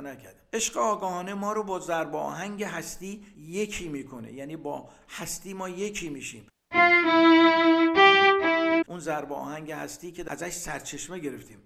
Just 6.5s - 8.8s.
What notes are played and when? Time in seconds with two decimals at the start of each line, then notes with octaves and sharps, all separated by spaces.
6.74 F4
7.06 E4
7.97 G4
8.41 E4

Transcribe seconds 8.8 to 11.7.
اون ضرب آهنگ هستی که ازش سرچشمه گرفتیم.